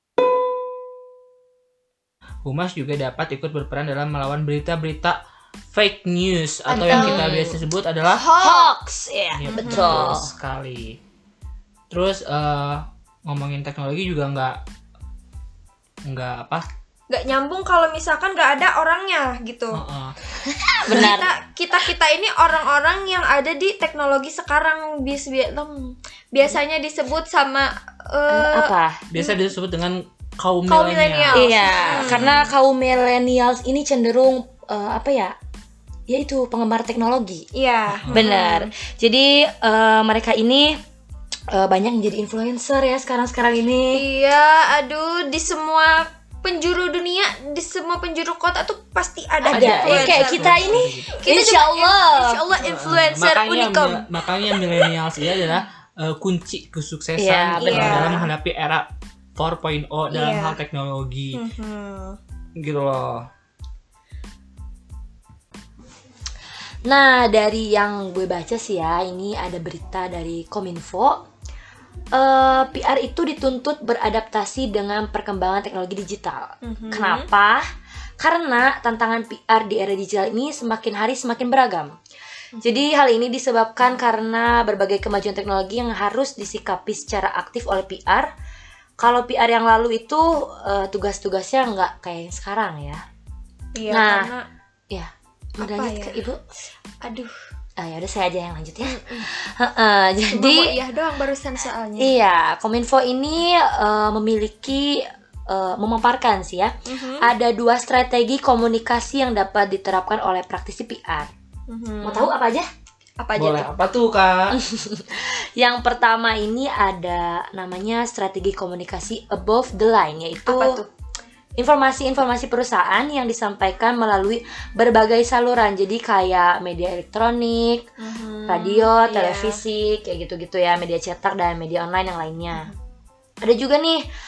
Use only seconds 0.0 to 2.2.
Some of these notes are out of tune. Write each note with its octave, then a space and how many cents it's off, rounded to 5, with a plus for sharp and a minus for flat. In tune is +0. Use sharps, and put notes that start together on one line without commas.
B4 +25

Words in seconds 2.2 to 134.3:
humas juga dapat ikut berperan dalam melawan berita-berita fake news atau yang kita biasa sebut adalah Hoax, ya Iya, betul. sekali. Terus eh, ngomongin teknologi juga nggak nggak apa? Gak nyambung kalau misalkan gak ada orangnya gitu. Heeh. Benar. Kita kita kita ini orang-orang yang ada di teknologi sekarang bis bi- em, biasanya disebut sama eh, Apa? Biasa disebut dengan kaum, Kaum milenial. Iya, karena kaum millennials ini cenderung eh, apa ya? Ya itu penggemar teknologi. Iya. Benar. Jadi eh, mereka ini eh, banyak menjadi influencer ya sekarang-sekarang ini. Iya, aduh di semua penjuru dunia, di semua penjuru kota tuh pasti ada, Ada. Ya, influencer. kayak kita ini Kita Insya juga Allah. in- Insya Allah influencer makanya unicorn. makanya milenials ini adalah eh, kunci kesuksesan Iya, eh, benar. dalam menghadapi era 4.0 dalam Iya. hal teknologi Mhm. gitu loh. Nah, dari yang gue baca sih ya, ini ada berita dari Kominfo. Eh, PR itu dituntut beradaptasi dengan perkembangan teknologi digital. Mhm. Kenapa? Karena tantangan PR di era digital ini semakin hari semakin beragam. Jadi hal ini disebabkan karena berbagai kemajuan teknologi yang harus disikapi secara aktif oleh PR. Kalau PR yang lalu itu eh, tugas-tugasnya nggak kayak yang sekarang ya. Iya, Nah, karena Ya, mau lanjut ya? ke ibu? aduh, Ah ya udah saya aja yang lanjut ya. Heeh, cuma jadi mau iya doang barusan soalnya. iya, Kominfo ini eh, memiliki eh, memaparkan sih ya. Mhm. Ada dua strategi komunikasi yang dapat diterapkan oleh praktisi PR. Mhm. Mau tahu apa aja? apa aja Boleh tuh? apa tuh kak? Yang pertama ini ada namanya strategi komunikasi above the line yaitu Apa tuh? Informasi-informasi perusahaan yang disampaikan melalui berbagai saluran. Jadi kayak media elektronik, Mhm. radio, Iya. televisi, kayak gitu-gitu ya, media cetak dan media online yang lainnya. Ada juga nih